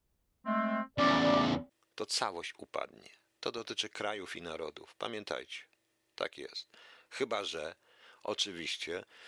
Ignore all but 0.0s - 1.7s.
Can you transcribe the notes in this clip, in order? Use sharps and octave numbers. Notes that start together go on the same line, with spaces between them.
G#3 A3 C4
E2 C#3 D5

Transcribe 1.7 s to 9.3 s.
to całość upadnie. To dotyczy krajów i narodów. Pamiętajcie, tak jest. Chyba, że oczywiście